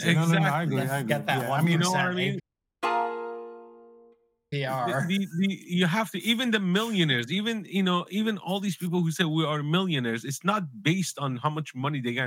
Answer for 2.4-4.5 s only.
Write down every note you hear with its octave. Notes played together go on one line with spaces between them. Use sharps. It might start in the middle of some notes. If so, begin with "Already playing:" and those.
A#3 F4 G#4 A#4 G#5 A5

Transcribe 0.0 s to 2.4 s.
because No, no, no, I Exactly. agree. I agree. get that Yeah, one I mean, you know what I mean?